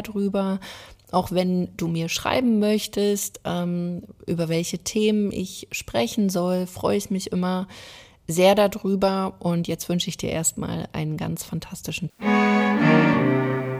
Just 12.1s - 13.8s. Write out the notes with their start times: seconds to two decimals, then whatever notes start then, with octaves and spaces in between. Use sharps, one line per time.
12.22 G#3 B3 C#5
12.77 D#3 F#3 A#3 C#4 D4
13.16 C3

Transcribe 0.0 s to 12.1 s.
drüber. Auch wenn du mir schreiben möchtest, ähm, über welche Themen ich sprechen soll, freue ich mich immer sehr darüber. Und jetzt wünsche ich dir erstmal einen ganz fantastischen